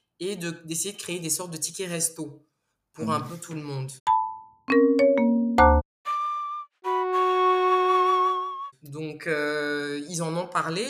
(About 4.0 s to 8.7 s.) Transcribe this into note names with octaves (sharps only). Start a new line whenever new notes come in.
A5 B5
C4 C#4 A#4
C#5
A#3
D2 C5 A5 A#5 D6 F#6
D6
F#4 B5
C#6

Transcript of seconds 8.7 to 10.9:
Donc, euh, ils en ont parlé.